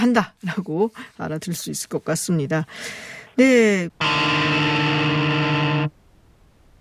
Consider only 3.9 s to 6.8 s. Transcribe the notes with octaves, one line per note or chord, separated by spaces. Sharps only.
D3 D#3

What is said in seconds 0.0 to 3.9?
한다라고 알아들을 수 있을 것 같습니다. 네,